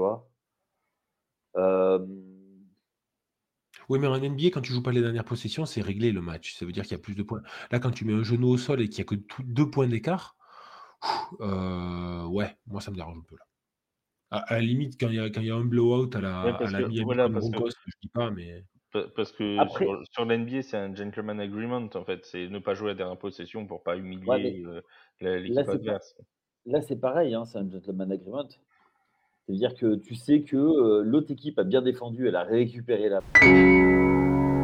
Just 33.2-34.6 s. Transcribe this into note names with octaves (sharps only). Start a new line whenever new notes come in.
B6
C#2 C#3 F#3 C#7